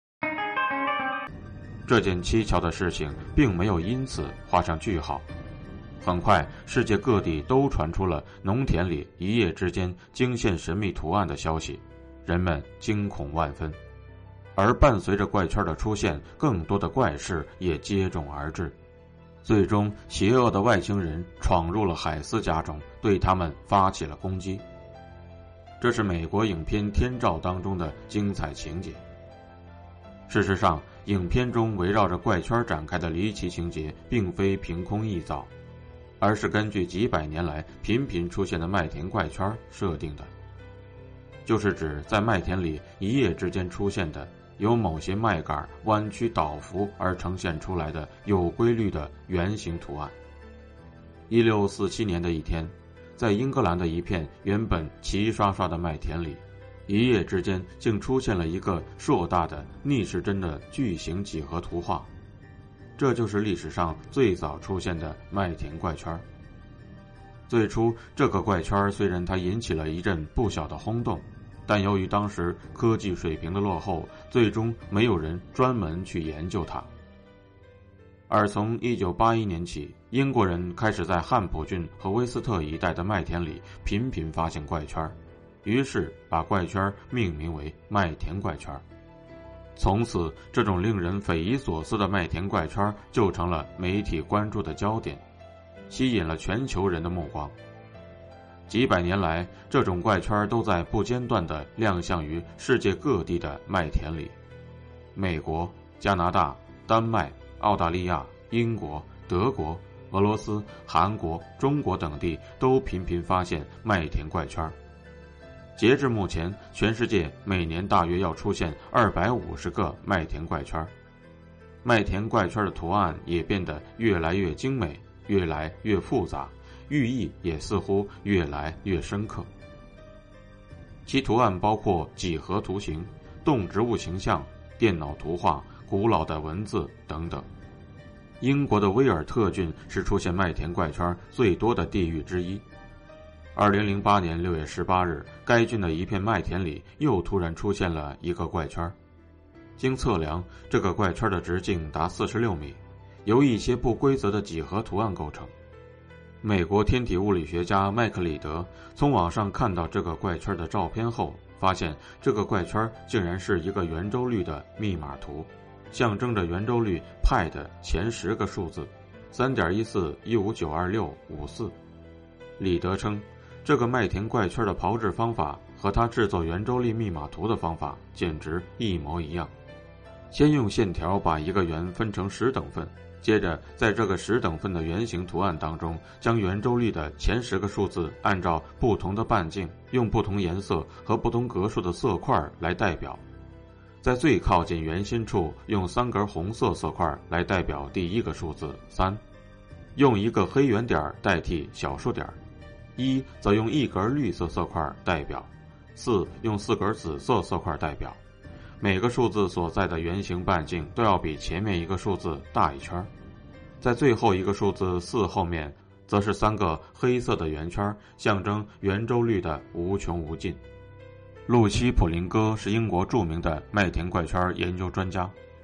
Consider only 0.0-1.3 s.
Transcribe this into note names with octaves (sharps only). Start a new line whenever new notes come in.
D#4
G#4
C5
C#4
D5
C4
D#6